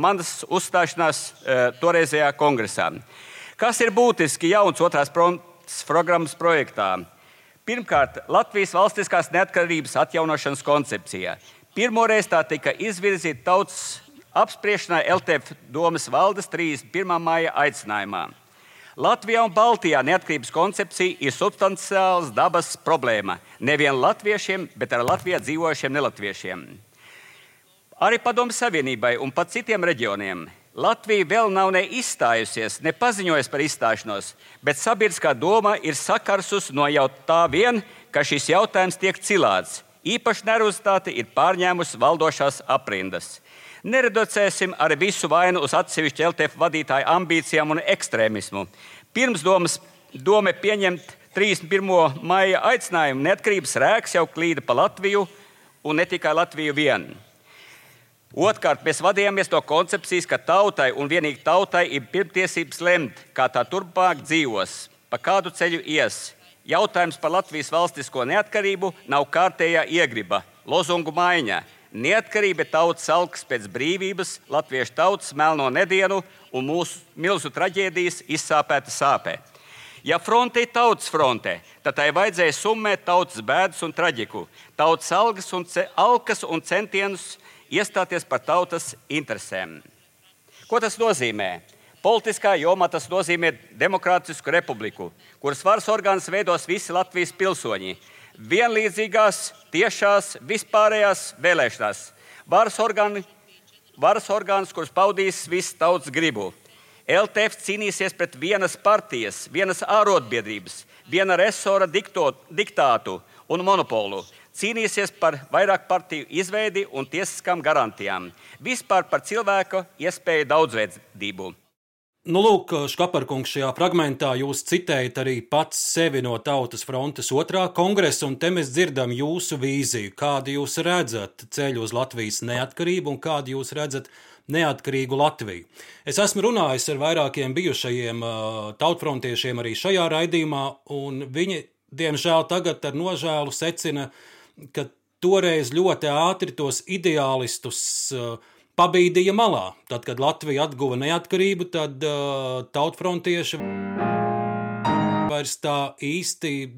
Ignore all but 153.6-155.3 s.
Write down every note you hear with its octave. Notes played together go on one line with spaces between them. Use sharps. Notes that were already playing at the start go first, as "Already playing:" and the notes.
Already playing: G2 G3 A#3
A#2 F3 G#3
A1 G#2 D#3 A#5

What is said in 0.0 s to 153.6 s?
manas uzstāšanās uh, toreizējā kongresā. Kas ir būtiski jauns otrās programmas projektā? Pirmkārt, Latvijas valstiskās neatkarības atjaunošanas koncepcija. Pirmoreiz tā tika izvirzīta tautas apspriešanai LTF domas valdes 31. maija aicinājumā. Latvijā un Baltijā neatkarības koncepcija ir substanciāls dabas problēma nevien latviešiem, bet arī Latvijā dzīvojušiem nelatviešiem. Arī Padomu Savienībai un pat citiem reģioniem Latvija vēl nav ne izstājusies, ne paziņojusi par izstāšanos, bet sabiedriskā doma ir sakarsus no jau tā vien, ka šis jautājums tiek cilāts. Īpaši nervozitāte ir pārņēmusi valdošās aprindas. Nereducēsim arī visu vainu uz atsevišķu LTF vadītāju ambīcijām un ekstrēmismu. Pirms domas, doma pieņemt 31. maija aicinājumu neatkarības rēks jau klīda pa Latviju un ne tikai Latviju vienu. Otrkārt, mēs vadījāmies no koncepcijas, ka tautai un vienīgi tautai ir pirmtiesības lemt, kā tā turpmāk dzīvos, pa kādu ceļu ies. Jautājums par Latvijas valstisko neatkarību nav kārtējā iegriba, lozungu maiņa. Neatkarība ir tautas alks pēc brīvības, latviešu tautas melno nedienu un mūsu milzu traģēdijas izsāpēta sāpē. Ja fronte ir tautas fronte, tad tai vajadzēja summēt tautas bēdas un traģiku, tautas algas un, alkas un centienus iestāties par tautas interesēm. Ko tas nozīmē? Politiskā jomā tas nozīmē demokrātisku republiku, kuras varas orgāns veidos visi Latvijas pilsoņi. Vienlīdzīgās, tiešās, vispārējās vēlēšanās. Varas, orgāni, varas orgāns, kurus paudīs visas tautas gribu. LTF cīnīsies pret vienas partijas, vienas ārotbiedrības, viena resora diktot, diktātu un monopolu cīnīsies par vairāk partiju izveidi un tiesiskām garantijām, vispār par cilvēku iespēju daudzveidību. Nu, lūk, Škaparkungs, šajā fragmentā jūs citējat arī pats sevi no Tautas frontes otrā kongresa, un te mēs dzirdam jūsu vīziju, kādu jūs redzat ceļu uz Latvijas neatkarību un kādu jūs redzat neatkarīgu Latviju. Es esmu runājis ar vairākiem bijušajiem tautfrontiešiem arī šajā raidījumā, un viņi, diemžēl, tagad ar nožēlu secina, uh, ka toreiz ļoti ātri tos ideālistus uh, pabīdīja malā. Tad, kad Latvija atguva neatkarību, tad uh, tautfrontieši